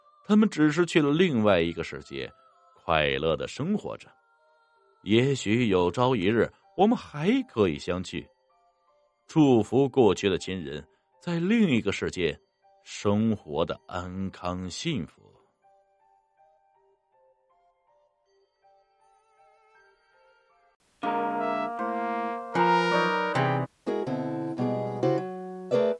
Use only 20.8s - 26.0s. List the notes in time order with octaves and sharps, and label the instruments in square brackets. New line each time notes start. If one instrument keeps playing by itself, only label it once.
[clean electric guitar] D3 G#3 A#4 [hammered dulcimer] A#3
[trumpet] E5
[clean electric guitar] A2 [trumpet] A#3 [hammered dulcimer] C5
[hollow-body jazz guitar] F3 [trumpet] A#4 [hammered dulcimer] B4 [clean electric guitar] G#5 A#5
[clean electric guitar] F#3 [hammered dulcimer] D#4 C#5 D5
[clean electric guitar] E2 G#4 [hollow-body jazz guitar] C3 E3 [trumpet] G5
[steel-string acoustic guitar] G#3 E4 F#4 G#4 A#4
B2 D3 C4 E4
F2 B2 G3 G#3 G#4
C#3 E4 F#4 G4 C5
F#3
A3 G#4 A#4 B4 D5 E5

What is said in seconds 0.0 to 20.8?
他们只是去了另外一个世界，快乐的生活着。也许有朝一日，我们还可以相聚。祝福过去的亲人在另一个世界生活的安康幸福。